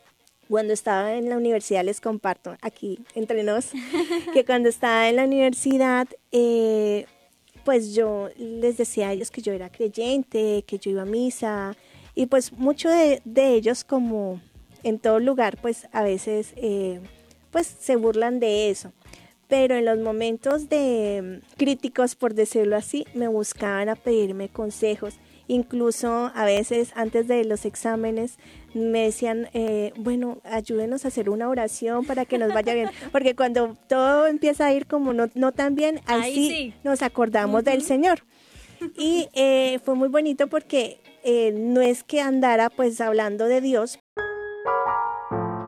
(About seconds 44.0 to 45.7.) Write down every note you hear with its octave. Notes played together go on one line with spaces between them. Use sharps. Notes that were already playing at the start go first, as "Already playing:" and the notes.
G#4 G#6
A#4 C#5 F#5 B5 D6 F6
G#5 A#5 B5 D6 F6
A2 F3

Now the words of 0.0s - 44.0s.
cuando estaba en la universidad, les comparto aquí entre nos, que cuando estaba en la universidad, eh, pues yo les decía a ellos que yo era creyente, que yo iba a misa, y pues muchos de, ellos, como en todo lugar, pues a veces eh, pues se burlan de eso. Pero en los momentos de críticos, por decirlo así, me buscaban a pedirme consejos. Incluso a veces antes de los exámenes me decían, eh, bueno, ayúdenos a hacer una oración para que nos vaya bien, porque cuando todo empieza a ir como no, no tan bien, ahí, sí, nos acordamos del Señor. Y eh, fue muy bonito porque eh, no es que andara pues hablando de Dios,